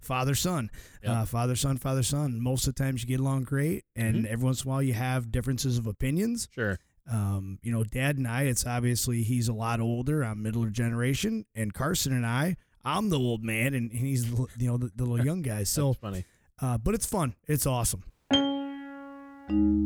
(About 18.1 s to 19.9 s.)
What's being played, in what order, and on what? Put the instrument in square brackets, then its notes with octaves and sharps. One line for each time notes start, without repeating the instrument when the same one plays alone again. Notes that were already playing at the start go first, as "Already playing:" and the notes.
[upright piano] C#4 G7
[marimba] D#2 G#3 D#4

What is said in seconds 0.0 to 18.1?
father son, yep. uh, father son, father son. Most of the times you get along great, and mm-hmm. every once in a while you have differences of opinions. Sure. Um, you know, dad and I, it's obviously he's a lot older. I'm middle generation, and Carson and I, I'm the old man, and he's the you know the, the little young guy. So funny. Uh, but it's fun. It's awesome.